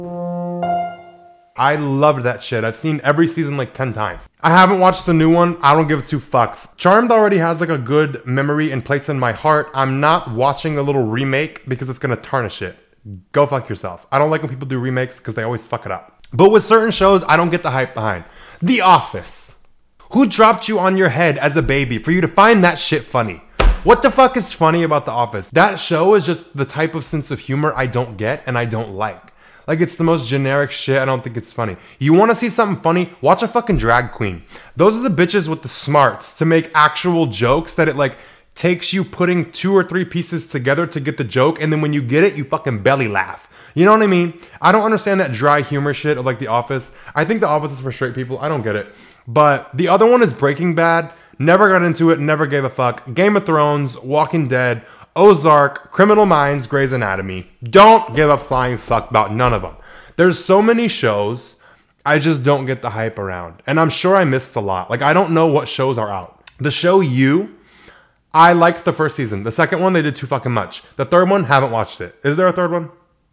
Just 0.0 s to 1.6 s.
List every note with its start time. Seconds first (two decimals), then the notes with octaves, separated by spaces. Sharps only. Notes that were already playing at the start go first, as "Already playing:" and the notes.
Already playing: F3
0.63 F5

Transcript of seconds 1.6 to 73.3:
I loved that shit. I've seen every season like 10 times. I haven't watched the new one. I don't give two fucks. Charmed already has like a good memory and place in my heart. I'm not watching a little remake because it's gonna tarnish it. Go fuck yourself. I don't like when people do remakes because they always fuck it up. But with certain shows, I don't get the hype behind. The Office. Who dropped you on your head as a baby for you to find that shit funny? What the fuck is funny about The Office? That show is just the type of sense of humor I don't get and I don't like. Like it's the most generic shit. I don't think it's funny. You want to see something funny? Watch a fucking drag queen. Those are the bitches with the smarts to make actual jokes that it like takes you putting two or three pieces together to get the joke, and then when you get it, you fucking belly laugh. You know what I mean? I don't understand that dry humor shit of like The Office. I think The Office is for straight people. I don't get it. But the other one is Breaking Bad. Never got into it, never gave a fuck. Game of Thrones, Walking Dead, Ozark, Criminal Minds, Grey's Anatomy. Don't give a flying fuck about none of them. There's so many shows I just don't get the hype around. And I'm sure I missed a lot. Like I don't know what shows are out. The show You, I liked the first season. The second one they did too fucking much. The third one, haven't watched it. Is there a third one?